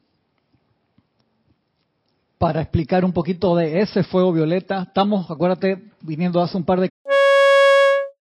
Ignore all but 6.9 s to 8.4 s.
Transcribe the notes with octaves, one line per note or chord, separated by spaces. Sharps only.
C#5